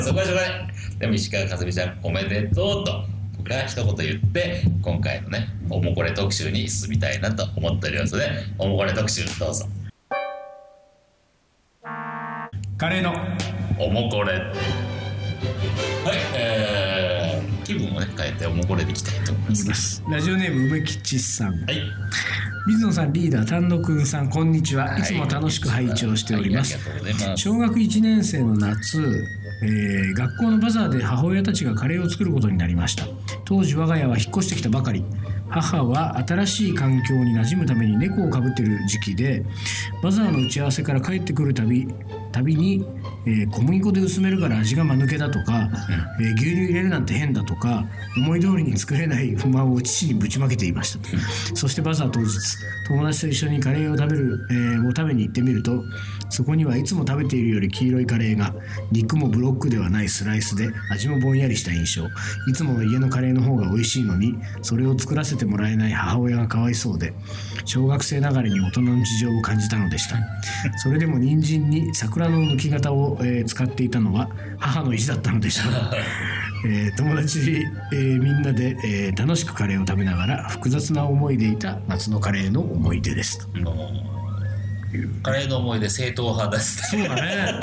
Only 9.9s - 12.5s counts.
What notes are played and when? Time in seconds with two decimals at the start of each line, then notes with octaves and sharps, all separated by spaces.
10.11 C#5 D5 G5
11.84 D#3 A3 A#3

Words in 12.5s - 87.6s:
カレーの。おもこれ。はいえー、気分をね変えておもこれでいきたいと思います。ラジオネーム梅吉さん。はい。水野さんリーダー丹野くんさんこんにちは、い、つも楽しく拝聴しております、はいありがとうございます。小学1年生の夏、えー学校のバザーで母親たちがカレーを作ることになりました。当時我が家は引っ越してきたばかり母は新しい環境に馴染むために猫をかぶっている時期でバザーの打ち合わせから帰ってくるたびたびに、えー小麦粉で薄めるから味が間抜けだとか、えー牛乳入れるなんて変だとか思い通りに作れない不満を父にぶちまけていました。そしてバザー当日友達と一緒にカレーを食べる、えーを食べに行ってみるとそこにはいつも食べているより黄色いカレーが肉もブロックではないスライスで味もぼんやりした印象。いつもの家のカレーの方が美味しいのにそれを作らせてもらえない母親がかわいそうで小学生ながらに大人の事情を感じたのでした。それでも人参に桜の抜き型を、えー使っていたのは母の意地だったのでした、えー友達、えーみんなで、えー楽しくカレーを食べながら複雑な思いでいた夏のカレーの思い出ですもう。カレーの思い出正統派ですそうだね。